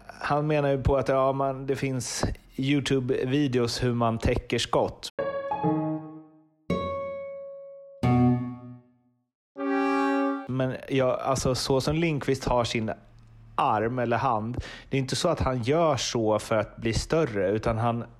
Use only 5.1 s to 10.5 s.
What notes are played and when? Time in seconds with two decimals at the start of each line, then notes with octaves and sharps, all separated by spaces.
5.19 C#5
5.51 G#5
5.63 D#3
6.70 C#5
8.03 B2
9.58 C#4 G4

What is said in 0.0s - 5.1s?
han menar ju på att ja, man, det finns YouTube-videos hur man täcker skott.